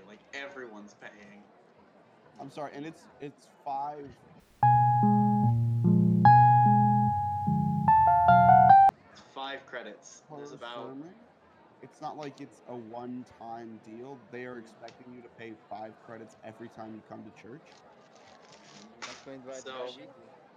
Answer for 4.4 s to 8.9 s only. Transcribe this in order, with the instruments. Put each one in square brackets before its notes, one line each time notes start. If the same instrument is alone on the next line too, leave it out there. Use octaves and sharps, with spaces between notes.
[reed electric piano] B2 G#5
G#3
A#2
F3 G#3
B2 G#5
G#3
G2
D3 F3 G#3
E2 A5
F5
B2 F#3 F5
F#5
G5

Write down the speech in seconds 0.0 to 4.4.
Like everyone's paying. I'm sorry, and it's it's five